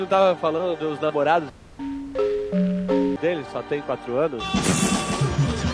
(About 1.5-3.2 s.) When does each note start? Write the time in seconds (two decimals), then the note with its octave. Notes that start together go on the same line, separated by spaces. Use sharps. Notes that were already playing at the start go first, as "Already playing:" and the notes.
1.79 C#4
2.15 G#4 C5
2.52 F#3
2.89 C#4 G#4 C5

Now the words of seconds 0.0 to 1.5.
não tava falando dos namorados